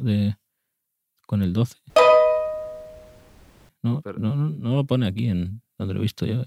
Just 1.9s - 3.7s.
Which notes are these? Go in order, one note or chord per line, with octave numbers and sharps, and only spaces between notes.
B4 D#5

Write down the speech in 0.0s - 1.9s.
De, con el 12.